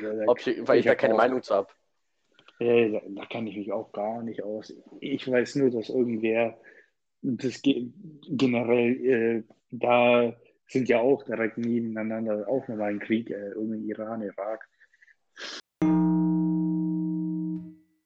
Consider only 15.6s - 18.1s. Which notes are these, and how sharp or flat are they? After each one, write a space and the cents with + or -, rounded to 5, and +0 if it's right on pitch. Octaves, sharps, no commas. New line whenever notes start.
F3 +0 D#4 +10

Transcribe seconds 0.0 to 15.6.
ob ich, weil ich da keine Meinung zu habe. Ja, da, kann ich mich auch gar nicht aus. Ich weiß nur, dass irgendwer das ge generell, äh, da sind ja auch direkt nebeneinander auch nochmal ein Krieg, äh, irgendwie Iran, Irak.